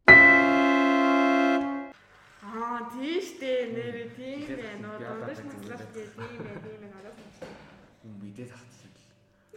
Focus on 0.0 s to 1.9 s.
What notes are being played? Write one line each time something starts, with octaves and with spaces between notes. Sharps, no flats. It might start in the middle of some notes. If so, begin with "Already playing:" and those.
C#4 F4 C5 E5 B6